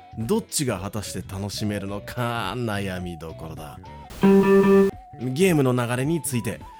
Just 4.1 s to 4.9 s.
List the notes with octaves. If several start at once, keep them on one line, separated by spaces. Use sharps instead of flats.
G3
G3
G3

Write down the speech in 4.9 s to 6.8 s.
ゲームの流れについて。